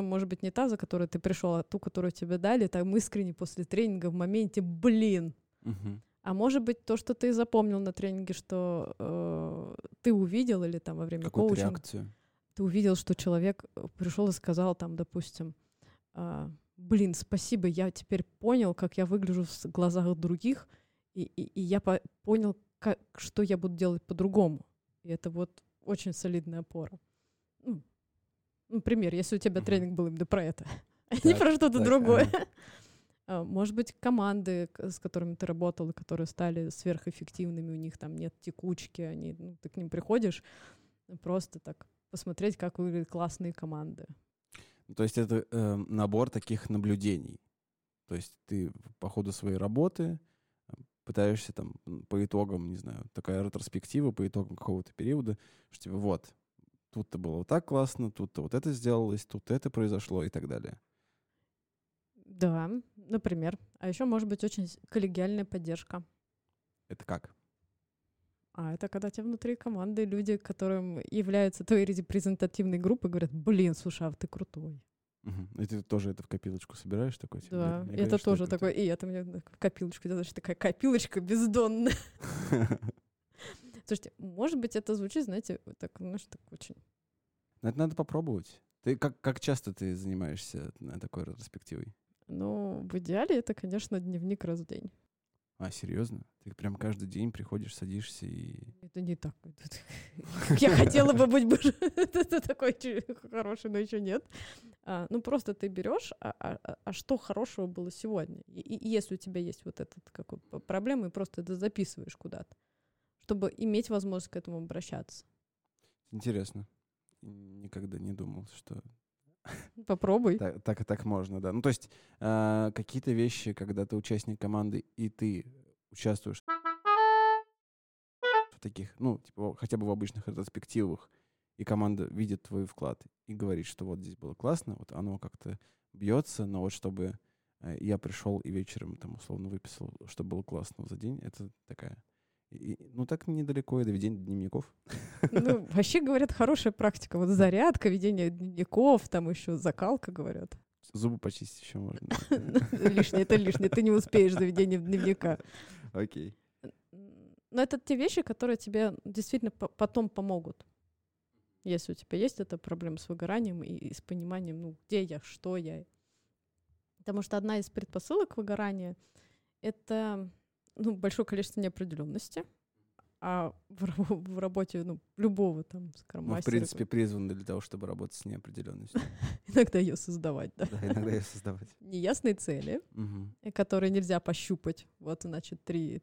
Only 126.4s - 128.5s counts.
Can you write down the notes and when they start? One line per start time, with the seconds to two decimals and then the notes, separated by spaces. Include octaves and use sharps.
126.49 E4
126.65 E4
126.86 G#4
126.96 A4
128.23 B4
128.33 A4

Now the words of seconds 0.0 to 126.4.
может быть, не та, за которую ты пришел, а ту, которую тебе дали, там искренне после тренинга в моменте, блин. Угу. А может быть, то, что ты запомнил на тренинге, что э, ты увидел или там во время Какую-то коучинга, реакцию. ты увидел, что человек пришел и сказал там, допустим, э, блин, спасибо, я теперь понял, как я выгляжу в глазах других, и, и, и я по понял, как, что я буду делать по-другому. И это вот очень солидная опора. Ну, Например, если у тебя угу. тренинг был именно про это, а не про что-то другое. А, может быть, команды, с которыми ты работал, которые стали сверхэффективными, у них там нет текучки, они, ну, ты к ним приходишь, просто так посмотреть, как выглядят классные команды. То есть это э, набор таких наблюдений. То есть ты по ходу своей работы э, пытаешься там по итогам, не знаю, такая ретроспектива по итогам какого-то периода, что типа вот, тут-то было вот так классно, тут-то вот это сделалось, тут это произошло и так далее. Да, например. А еще может быть очень коллегиальная поддержка. Это как? А это когда тебя внутри команды люди, которым являются твоей репрезентативной группой, говорят, блин, слушай, а ты крутой. Угу. И ты тоже это в копилочку собираешь такой? Типа, да, мне это кажется, тоже такой, и это мне в копилочку, это значит такая копилочка бездонная. Слушайте, может быть, это звучит, знаете, так, что так очень... Это надо попробовать. Ты как, как часто ты занимаешься такой ретроспективой? Ну, в идеале это, конечно, дневник раз в день. А, серьезно? Ты прям каждый день приходишь, садишься и... Это не так. Я хотела бы быть это такой хороший, но еще нет. А, ну, просто ты берешь, а, а, а что хорошего было сегодня? И если у тебя есть вот эта проблема, и просто это записываешь куда-то чтобы иметь возможность к этому обращаться. Интересно. Никогда не думал, что... Попробуй. Так, так, так можно, да. Ну, то есть э, какие-то вещи, когда ты участник команды, и ты участвуешь